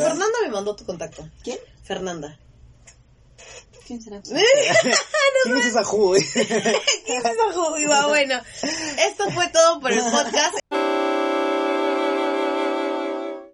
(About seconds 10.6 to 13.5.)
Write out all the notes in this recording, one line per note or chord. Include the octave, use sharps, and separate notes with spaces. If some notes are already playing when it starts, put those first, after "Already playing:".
C4 D4 E4 G4 C#5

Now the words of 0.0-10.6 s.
Fernanda me mandó tu contacto. ¿Quién? Fernanda. ¿Quién será? ¿Quién es esa Judy? Uy, va, bueno, esto fue todo por el podcast.